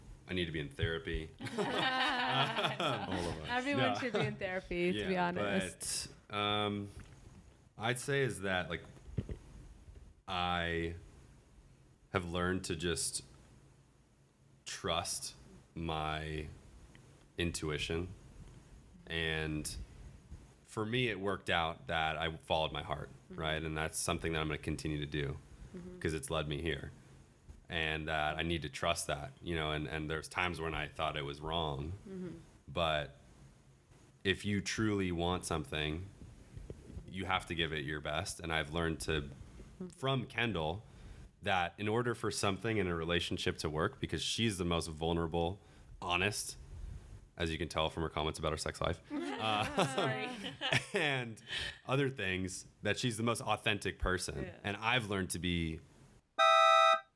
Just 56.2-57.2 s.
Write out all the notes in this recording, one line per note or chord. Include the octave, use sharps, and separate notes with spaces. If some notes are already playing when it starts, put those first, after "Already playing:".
E5 G5 D#6